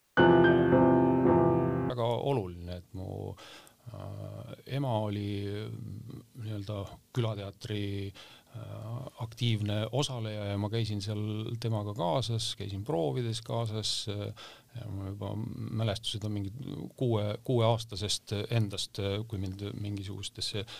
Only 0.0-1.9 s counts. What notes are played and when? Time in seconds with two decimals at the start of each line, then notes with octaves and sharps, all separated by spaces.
0.17 E2 C3 F3 F#6
0.44 G6
0.72 E2 C3 F3
1.25 E2 C3 F3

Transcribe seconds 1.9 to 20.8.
väga oluline, et mu äh, ema oli nii-öelda külateatri äh, Äh, aktiivne osaleja ja ma käisin seal temaga kaasas, käisin proovides kaasas. ja mul juba mälestused on mingid kuue, kuueaastasest endast, kui mind mingisugustesse